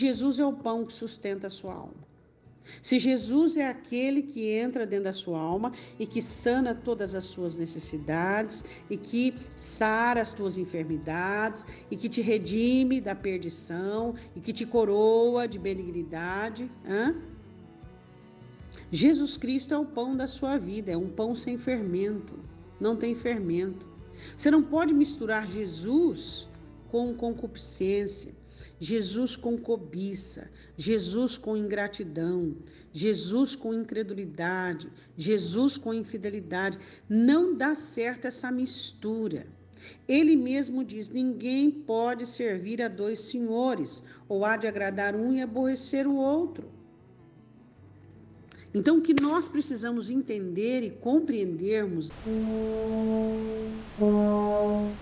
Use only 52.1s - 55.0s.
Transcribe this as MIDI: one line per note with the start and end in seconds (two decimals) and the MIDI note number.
52.26 53.83 57
53.98 54.91 56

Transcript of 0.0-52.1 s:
Jesus é o pão que sustenta a sua alma. Se Jesus é aquele que entra dentro da sua alma e que sana todas as suas necessidades e que sara as tuas enfermidades e que te redime da perdição e que te coroa de benignidade, hã? Jesus Cristo é o pão da sua vida, é um pão sem fermento, não tem fermento. Você não pode misturar Jesus com concupiscência, Jesus com cobiça, Jesus com ingratidão, Jesus com incredulidade, Jesus com infidelidade. Não dá certo essa mistura. Ele mesmo diz: ninguém pode servir a dois senhores, ou há de agradar um e aborrecer o outro. Então, o que nós precisamos entender e compreendermos